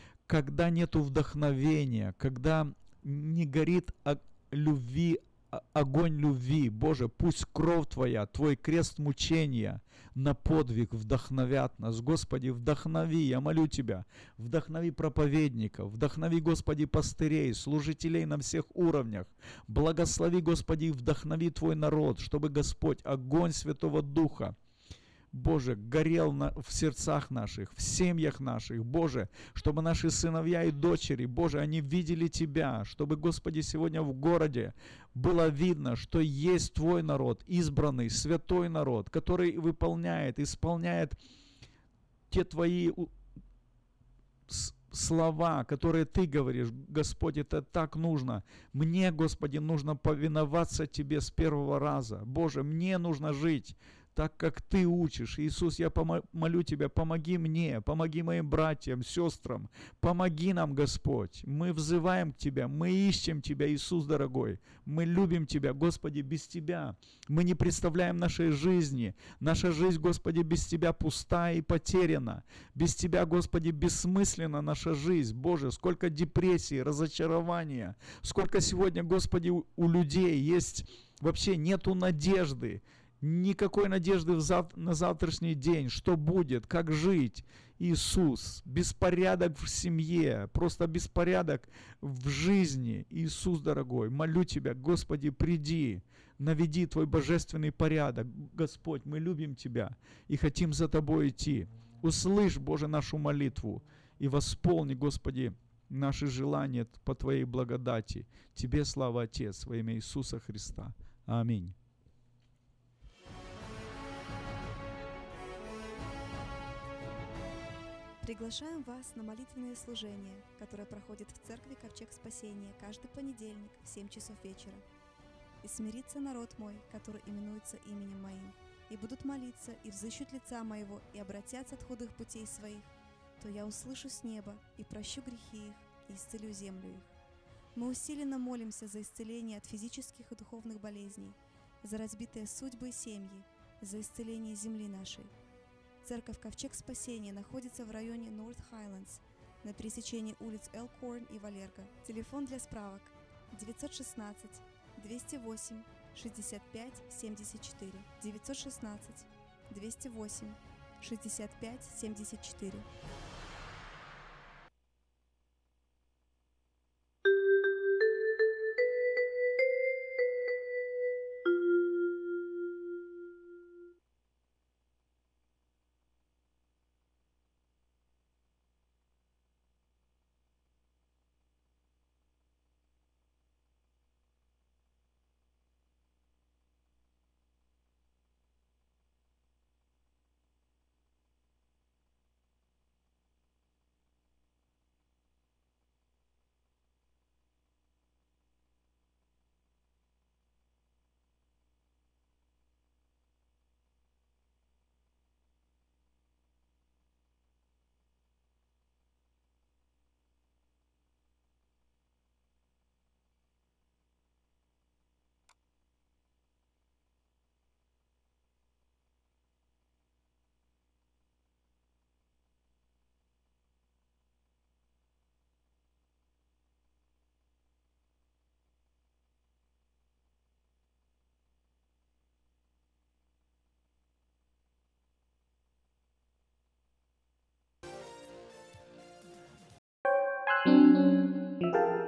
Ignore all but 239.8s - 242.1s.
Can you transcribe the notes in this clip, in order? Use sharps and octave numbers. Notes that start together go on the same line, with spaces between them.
C5 C#5 G5
G#5 C6 E6 F#6
F#3 C4 D4
C#4
F3 E5
G4 G#4 A#4 F5 G5 A5